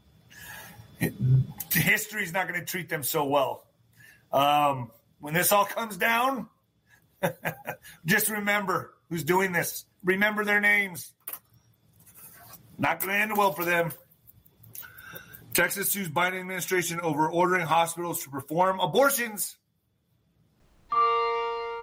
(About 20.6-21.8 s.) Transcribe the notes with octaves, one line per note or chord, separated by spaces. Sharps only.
A#4 F5 D6